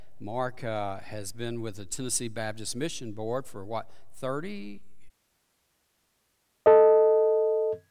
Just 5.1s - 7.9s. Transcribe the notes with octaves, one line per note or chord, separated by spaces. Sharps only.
A4 D#5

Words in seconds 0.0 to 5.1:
Mark uh, has been with the Tennessee Baptist Mission Board for what, 30?